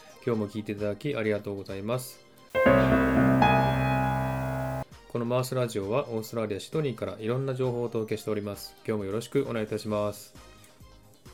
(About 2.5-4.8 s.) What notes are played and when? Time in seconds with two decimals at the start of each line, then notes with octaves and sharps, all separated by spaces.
2.55 C5
2.66 C2 C#5
2.91 C2
3.17 C2
3.42 C2 G#5